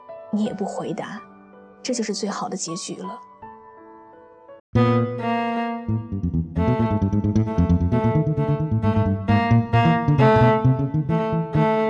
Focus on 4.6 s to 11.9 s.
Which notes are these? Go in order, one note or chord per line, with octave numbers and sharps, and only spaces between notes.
A#2 B3
A#3
A2
G2
F2
E2
F2 A3
B2
A#2
G#2
G2
G#2
G#2
A2
A3
F2
F2
F2
B2 A3
A#2
D#3
D#3
D3 A3
D3
D#3
A2
G#2 A3
G#2
G2
G#2 A#3
A#2
A#2 A#3
E3
D3
C3 A3
A#2
B2
C3
C#3
D#3
E3 A3
E3
D#3 A3